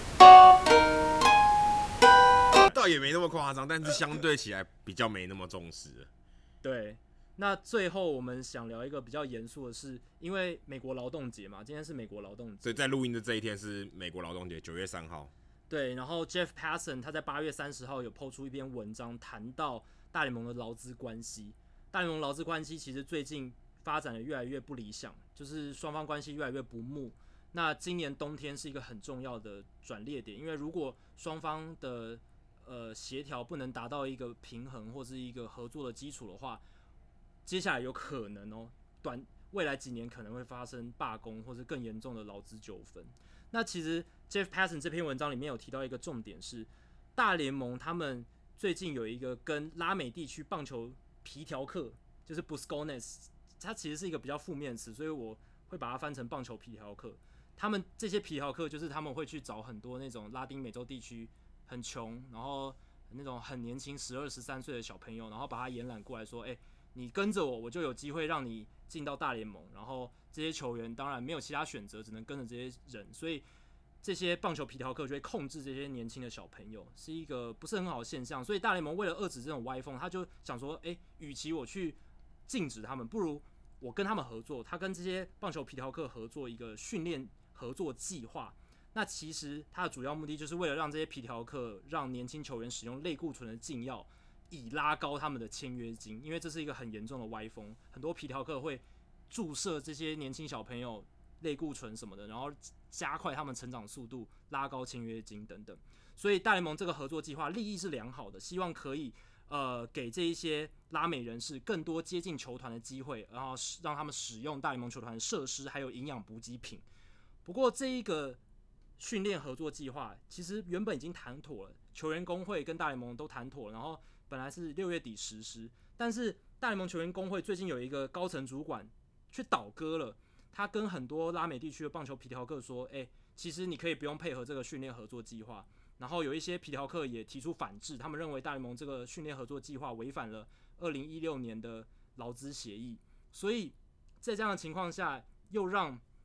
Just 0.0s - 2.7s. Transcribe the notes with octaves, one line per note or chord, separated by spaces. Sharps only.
F#4 C#5 D5
D#4 A#4
G#5 C6
B4 G5
G4 C5 D#5